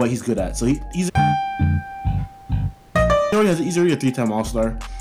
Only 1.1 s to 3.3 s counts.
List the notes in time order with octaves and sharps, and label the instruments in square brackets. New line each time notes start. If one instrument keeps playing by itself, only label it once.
[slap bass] F2 D3 G#3 D4 [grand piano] G5
[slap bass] F2 D3 G#3 D4
G1 F2 C3
G1 F2 C3
[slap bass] A#1 A#2 F3 [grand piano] D#5
[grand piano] D5